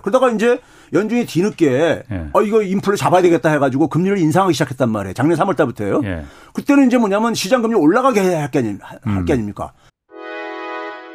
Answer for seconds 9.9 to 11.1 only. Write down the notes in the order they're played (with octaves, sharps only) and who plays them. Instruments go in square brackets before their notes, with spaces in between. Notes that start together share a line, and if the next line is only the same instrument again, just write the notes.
[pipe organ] E4 F#4 G#4 B4 D#5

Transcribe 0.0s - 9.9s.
그러다가 이제 연준이 뒤늦게 예. 어 이거 인플레 잡아야 되겠다 해가지고 금리를 인상하기 시작했단 말이에요. 작년 3월 달부터요. 예. 그때는 이제 뭐냐면 시장 금리 올라가게 할게 아니, 음. 아닙니까?